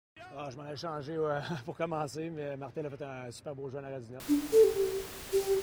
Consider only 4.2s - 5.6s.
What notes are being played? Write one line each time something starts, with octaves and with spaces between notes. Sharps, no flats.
D4
A4
G4
G4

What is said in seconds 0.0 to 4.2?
ah, Je m'en ai changé pour commencer, mais Martin a fait un super beau jeu à la Radina.